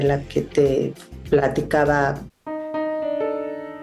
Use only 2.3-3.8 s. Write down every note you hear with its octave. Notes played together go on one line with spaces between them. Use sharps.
D#4
D#4
D4
A4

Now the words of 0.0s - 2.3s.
la que te platicaba